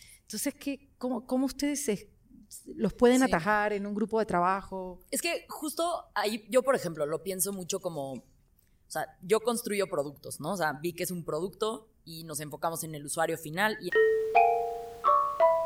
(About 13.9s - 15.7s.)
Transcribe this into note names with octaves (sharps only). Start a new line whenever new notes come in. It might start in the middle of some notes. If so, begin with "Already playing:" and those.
A4 A#6
A#4 F5 G5 G#5 D7 D#7
D5 C#6 D6 E6
E5 B5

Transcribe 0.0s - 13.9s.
Entonces, ¿qué, cómo, cómo ustedes los pueden atajar en un grupo de trabajo? Es que justo ahí, yo por ejemplo, lo pienso mucho como, o sea, yo construyo productos, ¿no? O sea, vi que es un producto y nos enfocamos en el usuario final y